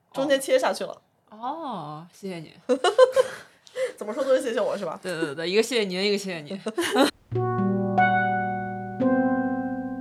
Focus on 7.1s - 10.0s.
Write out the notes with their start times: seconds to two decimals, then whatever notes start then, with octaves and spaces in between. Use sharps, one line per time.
7.32 A#2 F#4
7.58 G3
7.98 F#5
9.00 B3 C4 C5